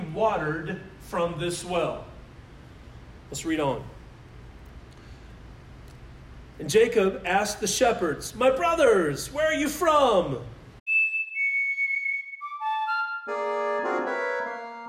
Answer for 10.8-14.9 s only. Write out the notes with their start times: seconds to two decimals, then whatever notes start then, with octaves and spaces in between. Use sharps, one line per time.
10.88 E7
11.36 C#7
12.41 D6
12.60 A5
12.87 F6
13.28 A#3 G#4 D5 G#5
13.84 C4 D4 F4 F#4 G#4 A#4
14.06 A#4 B4 C#5 E5
14.45 A#3 F5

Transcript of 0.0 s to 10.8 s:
watered from this well. Let's read on. And Jacob asked the shepherds, My brothers, where are you from?